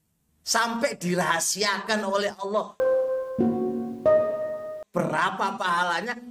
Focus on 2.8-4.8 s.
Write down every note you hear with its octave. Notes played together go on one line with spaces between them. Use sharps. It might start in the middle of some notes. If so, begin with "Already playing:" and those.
Already playing: C5
A#3 C#4 F#4
D#5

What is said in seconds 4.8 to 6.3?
Berapa pahalanya?